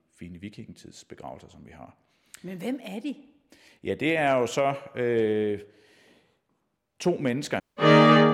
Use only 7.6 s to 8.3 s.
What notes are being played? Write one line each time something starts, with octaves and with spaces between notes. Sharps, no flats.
D#3 A#3 D#4 G#4 D5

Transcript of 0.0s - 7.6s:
fine vikingetidsbegravelser, som vi har. Men hvem er de? Ja, det er jo så... Øh, to mennesker.